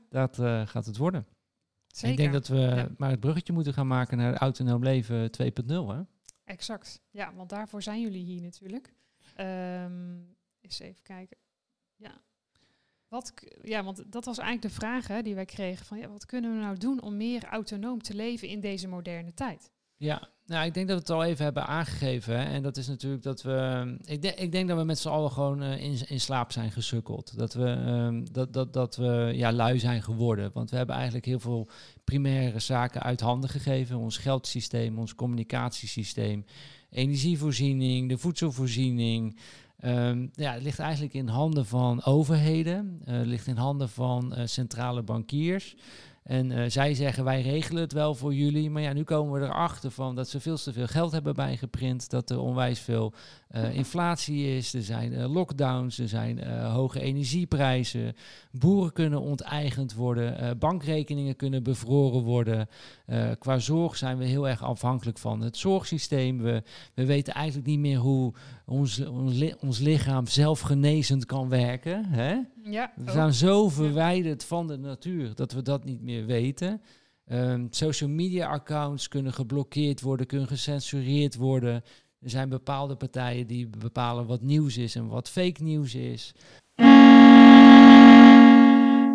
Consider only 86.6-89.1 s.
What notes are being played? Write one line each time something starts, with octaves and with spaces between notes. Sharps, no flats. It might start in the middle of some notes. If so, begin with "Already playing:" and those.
A#3 C#4